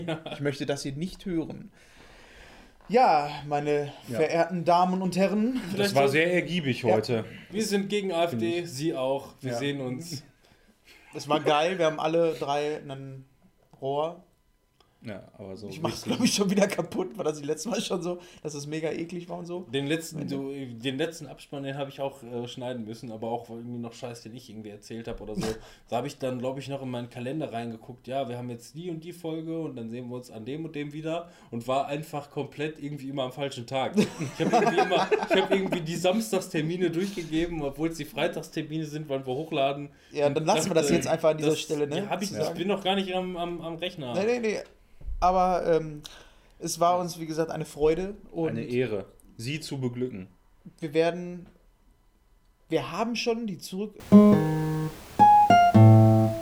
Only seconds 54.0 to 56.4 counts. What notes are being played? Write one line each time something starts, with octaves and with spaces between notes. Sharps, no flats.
G#3
D#3
G#5
F5
A2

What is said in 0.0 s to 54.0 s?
Ich möchte das hier nicht hören. Ja, meine Ja. verehrten Damen und Herren. Das war sehr ergiebig Ja. heute. Wir sind gegen AfD, Sie auch. Wir Ja. sehen uns. Das war geil. Wir haben alle drei einen Rohr. Ja, aber so. Ich mach's, glaube ich, schon wieder kaputt. War das die letzte Mal schon so, dass es mega eklig war und so? Den letzten, du, den letzten Abspann, den habe ich auch äh, schneiden müssen, aber auch irgendwie noch Scheiß, den ich irgendwie erzählt habe oder so. da habe ich dann, glaube ich, noch in meinen Kalender reingeguckt. Ja, wir haben jetzt die und die Folge und dann sehen wir uns an dem und dem wieder und war einfach komplett irgendwie immer am falschen Tag. Ich habe irgendwie immer, ich habe irgendwie die Samstagstermine durchgegeben, obwohl es die Freitagstermine sind, wann wir hochladen. Ja, dann lassen wir das Dachte, jetzt einfach an dieser das- Stelle, ne? Ja, hab ich, Zu ich bin noch gar nicht am, am, am Rechner. Nee, nee, nee. Aber ähm, es war uns, wie gesagt, eine Freude. Und Eine Ehre, Sie zu beglücken. wir werden. Wir haben schon die zurück.